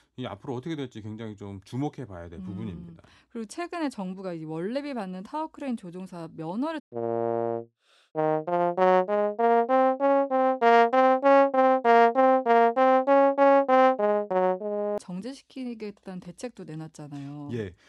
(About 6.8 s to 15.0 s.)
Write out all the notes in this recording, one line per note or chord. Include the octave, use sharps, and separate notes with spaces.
A#2
D#3
F3
F#3
G#3
A#3
C4
C#4
C4
A#3
C4
C#4
C4
A#3
C4
A#3
C4
C#4
C#4
C4
G#3
F#3
G#3